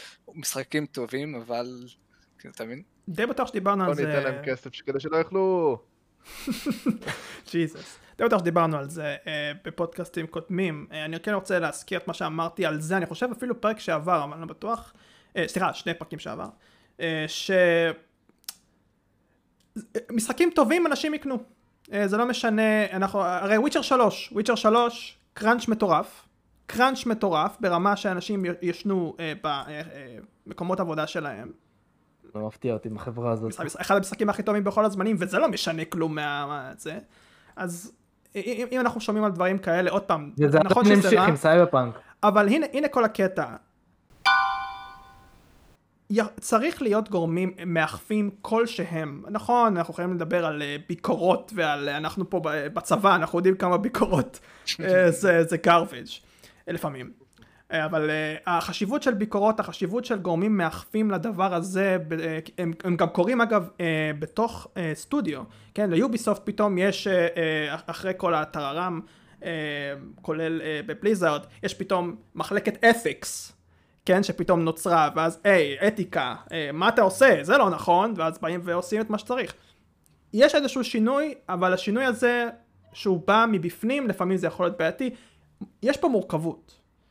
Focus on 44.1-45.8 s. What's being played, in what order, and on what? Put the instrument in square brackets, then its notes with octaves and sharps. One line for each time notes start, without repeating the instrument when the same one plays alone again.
[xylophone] G5 B5 C6 D6 F6 F#6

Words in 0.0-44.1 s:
משחקים טובים, אבל, כאילו, אתה מבין? די בטוח שדיברנו בוא על זה. ניתן להם כסף כדי שלא יאכלו. ג'יזוס. די בטוח שדיברנו על זה אה, בפודקאסטים קודמים. אה, אני כן רוצה להזכיר את מה שאמרתי על זה, אני חושב אפילו פרק שעבר, אבל אני לא בטוח. אה, סליחה, שני פרקים שעבר. אה, ש... משחקים טובים אנשים יקנו. אה, זה לא משנה, אנחנו, הרי וויצ'ר 3, וויצ'ר 3, קראנץ' מטורף. crunch מטורף ברמה שאנשים ישנו אה, במקומות עבודה שלהם. לא מפתיע אותי עם החברה הזאת. אחד המשחקים הכי טובים בכל הזמנים, וזה לא משנה כלום. מה זה. אז אם, אם אנחנו שומעים על דברים כאלה, עוד פעם, וזה נכון שזה רע, עם סייבר פאנק. אבל הנה, הנה כל הקטע.